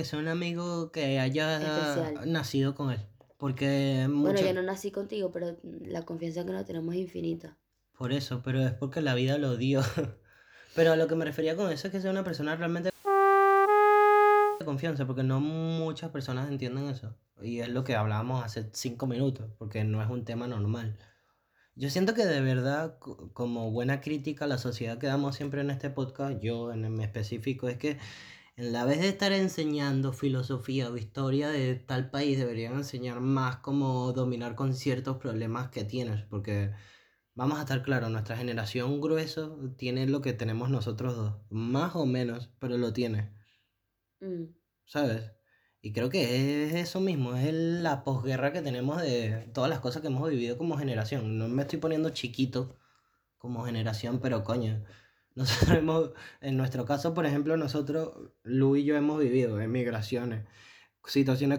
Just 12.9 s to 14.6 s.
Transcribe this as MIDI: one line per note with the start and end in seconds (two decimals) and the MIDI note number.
13.07 13.65 67
13.67 14.56 68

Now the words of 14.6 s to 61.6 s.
de confianza, porque no muchas personas entienden eso. Y es lo que hablábamos hace cinco minutos, porque no es un tema normal. Yo siento que de verdad, co- como buena crítica a la sociedad que damos siempre en este podcast, yo en mi específico, es que en la vez de estar enseñando filosofía o historia de tal país, deberían enseñar más cómo dominar con ciertos problemas que tienes, porque vamos a estar claros, nuestra generación grueso tiene lo que tenemos nosotros dos, más o menos, pero lo tiene. Mm. ¿sabes? Y creo que es eso mismo, es la posguerra que tenemos de todas las cosas que hemos vivido como generación. No me estoy poniendo chiquito como generación, pero coño, nosotros hemos, en nuestro caso, por ejemplo, nosotros, Lu y yo hemos vivido emigraciones, situaciones